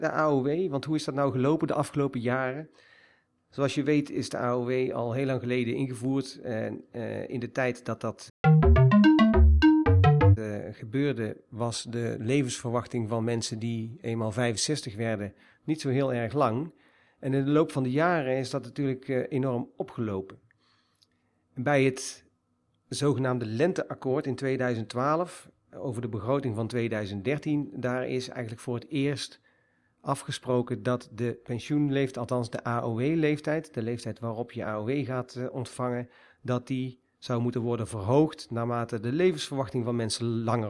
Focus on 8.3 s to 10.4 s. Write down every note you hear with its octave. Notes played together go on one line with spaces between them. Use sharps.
D#3
D#2
C3
G#3
D#4
A3
D2
D#4
F#2
D3
G2